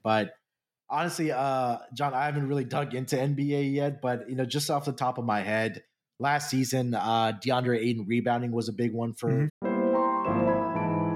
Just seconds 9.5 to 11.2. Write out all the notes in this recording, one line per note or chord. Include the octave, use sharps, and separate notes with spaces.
G3 A#3 B3 E4 C5
G5 A#5 C6 C#6
G#1 F3 A#3 E4 C5 E7
E5 B5 G#6
G#2 E3 A5 B5 D7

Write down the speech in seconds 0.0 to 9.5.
But honestly, uh, John, I haven't really dug into NBA yet, but you know, just off the top of my head last season, uh, DeAndre Ayton rebounding was a big one for mm-hmm.